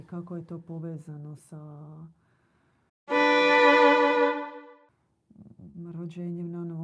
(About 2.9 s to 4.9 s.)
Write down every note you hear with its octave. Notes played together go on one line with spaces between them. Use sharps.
D4 B4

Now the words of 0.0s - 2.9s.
i kako je to povezano sa